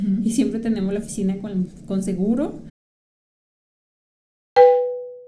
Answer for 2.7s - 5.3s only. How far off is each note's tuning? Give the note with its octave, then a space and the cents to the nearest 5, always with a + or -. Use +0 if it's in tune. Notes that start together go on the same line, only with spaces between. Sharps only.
B4 +0 G5 +35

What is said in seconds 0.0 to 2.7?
y siempre tenemos la oficina con, con seguro.